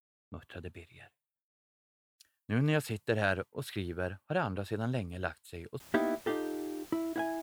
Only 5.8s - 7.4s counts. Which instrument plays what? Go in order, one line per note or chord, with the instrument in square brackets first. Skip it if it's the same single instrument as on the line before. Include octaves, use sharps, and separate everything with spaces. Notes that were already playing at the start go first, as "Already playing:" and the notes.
[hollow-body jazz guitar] A#3 B3 D#4 E4 G4
D#4 F4 G4 A4
E4
E4 F#5 G#5